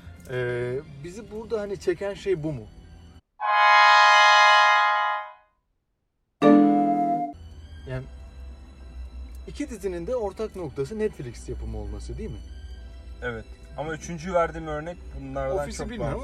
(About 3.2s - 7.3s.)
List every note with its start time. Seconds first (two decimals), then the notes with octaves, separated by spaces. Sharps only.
3.42 D#5 F5 F#5 G#5 B5 C6
6.42 E3 G#3 B3 D4 A4 D5 F5